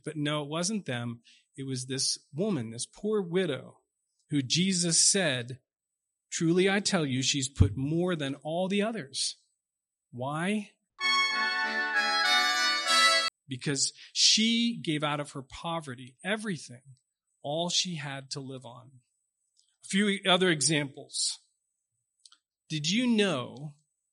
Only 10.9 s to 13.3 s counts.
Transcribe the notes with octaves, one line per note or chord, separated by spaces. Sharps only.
B3 F#4 A5 C#6
A3 C#4 F#4 F#5 A5
A3 D4 F#4
A3 D4 F#4 E5 G#5
B3 D4 F#4 D5 F#5
B3 E4
B3 E4 C#5 E5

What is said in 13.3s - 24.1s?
Because she gave out of her poverty everything, all she had to live on. A few other examples. Did you know,